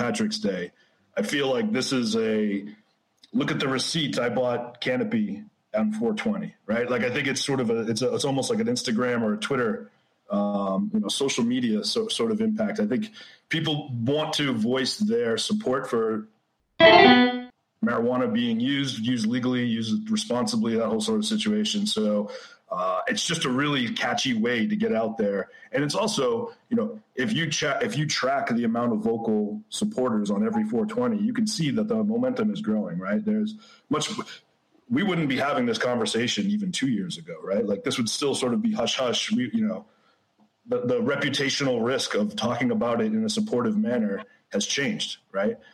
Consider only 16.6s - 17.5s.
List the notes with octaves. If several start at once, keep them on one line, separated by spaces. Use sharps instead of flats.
E4
A4
F4
G4
B3